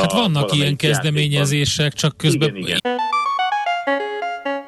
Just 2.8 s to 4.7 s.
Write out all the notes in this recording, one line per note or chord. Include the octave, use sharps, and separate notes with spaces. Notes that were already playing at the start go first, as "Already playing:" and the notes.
B3
A5
D6
C#6
F#5
G#5
F5
C#4
G#4
F5
C#4